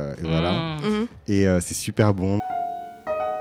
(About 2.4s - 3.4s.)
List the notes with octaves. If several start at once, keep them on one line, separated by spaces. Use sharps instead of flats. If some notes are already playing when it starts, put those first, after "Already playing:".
Already playing: F#5
F5
D#5
F#5